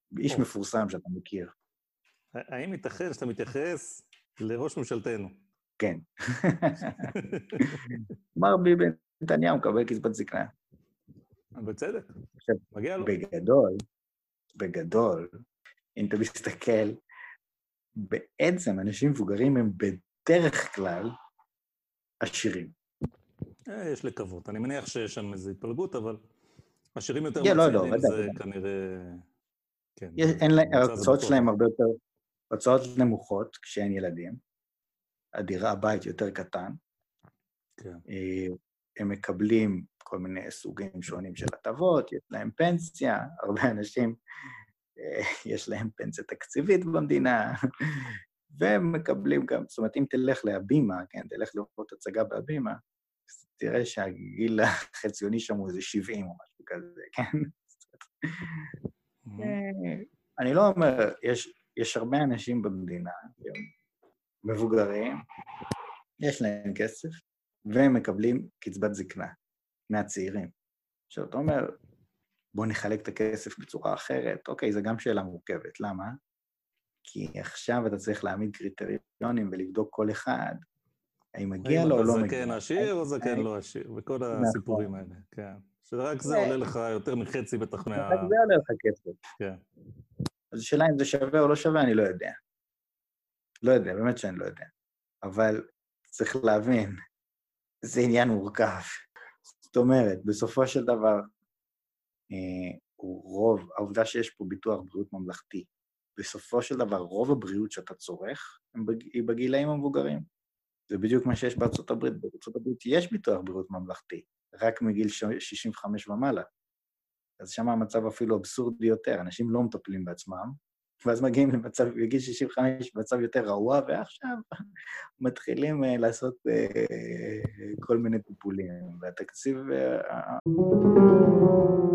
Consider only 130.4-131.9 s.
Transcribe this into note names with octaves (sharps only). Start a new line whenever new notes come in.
E3
F#3
G#3
G#3
G3
F#3
F3
F#3
F3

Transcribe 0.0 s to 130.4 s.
איש מפורסם שאתה מכיר. האם ייתכן שאתה מתייחס לראש ממשלתנו? כן. מר ביבי נתניהו מקבל קצבת זקנה. בצדק, מגיע לו. בגדול, בגדול, אם אתה מסתכל, בעצם אנשים מבוגרים הם בדרך כלל עשירים. אה, יש לקוות. אני מניח שיש שם איזו התפלגות, אבל עשירים יותר yeah, לא, לא, זה לא, כנראה... כן. יש, אין ההוצאות שלהם הרבה יותר, הוצאות נמוכות כשאין ילדים. הדירה, הבית יותר קטן. כן. אה, הם מקבלים כל מיני סוגים שונים של הטבות, יש להם פנסיה, הרבה אנשים, אה, יש להם פנסיה תקציבית במדינה, והם מקבלים גם, זאת אומרת, אם תלך להבימה, כן, תלך לראות הצגה בהבימה, תראה שהגיל החציוני שם הוא איזה 70 או משהו כזה, כן? אה, אני לא אומר, יש, יש הרבה אנשים במדינה, מבוגרים, יש להם כסף, והם מקבלים קצבת זקנה מהצעירים. עכשיו, אתה אומר, בוא נחלק את הכסף בצורה אחרת. אוקיי, זו גם שאלה מורכבת. למה? כי עכשיו אתה צריך להעמיד קריטריונים ולבדוק כל אחד, האם מגיע לו או לא מגיע. זקן עשיר או זקן לא עשיר, וכל נכון. הסיפורים האלה, כן. שרק זה עולה לך יותר מחצי בטח מה... רק זה עולה לך כסף. כן. אז השאלה אם זה שווה או לא שווה, אני לא יודע. לא יודע, באמת שאני לא יודע. אבל צריך להבין, זה עניין מורכב. זאת אומרת, בסופו של דבר, אה, רוב, העובדה שיש פה ביטוח בריאות ממלכתי, בסופו של דבר, רוב הבריאות שאתה צורך היא בגילאים המבוגרים. זה בדיוק מה שיש בארצות הברית. בארצות הברית יש ביטוח בריאות ממלכתי, רק מגיל 65 ומעלה. אז שם המצב אפילו אבסורדי יותר, אנשים לא מטפלים בעצמם, ואז מגיעים למצב, בגיל 65, במצב יותר רעוע, ועכשיו מתחילים uh, לעשות uh, כל מיני טיפולים, והתקציב uh,